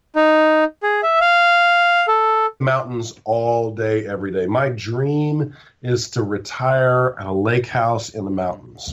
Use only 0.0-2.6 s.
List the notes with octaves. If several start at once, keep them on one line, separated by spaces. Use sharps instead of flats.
D#4
G#4
E5
F5
A4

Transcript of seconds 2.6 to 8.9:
mountains all day, every day. My dream is to retire at a lake house in the mountains.